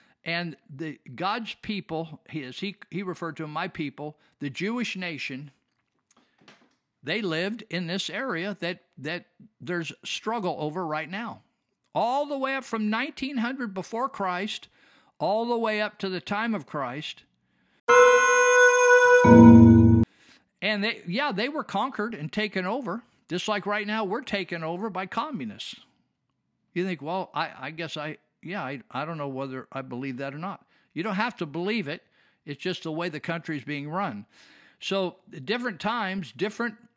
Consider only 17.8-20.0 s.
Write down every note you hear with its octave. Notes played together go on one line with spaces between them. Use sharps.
B4 C6 E6
F2 A2 G#3 A#3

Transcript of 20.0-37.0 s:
And they, yeah, they were conquered and taken over, just like right now we're taken over by communists. You think, well, I, I guess I, yeah, I, I don't know whether I believe that or not. You don't have to believe it. It's just the way the country is being run. So, different times, different